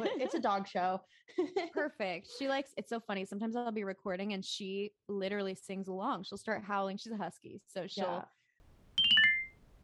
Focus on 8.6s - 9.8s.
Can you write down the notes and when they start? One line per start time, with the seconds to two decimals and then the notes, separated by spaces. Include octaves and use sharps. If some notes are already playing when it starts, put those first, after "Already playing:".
8.98 G7
9.04 F7
9.11 F#7
9.17 A6
9.24 C7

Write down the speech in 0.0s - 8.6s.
it's a dog show. Perfect. She likes it's so funny. Sometimes I'll be recording and she literally sings along. She'll start howling. She's a husky. So she'll Yeah.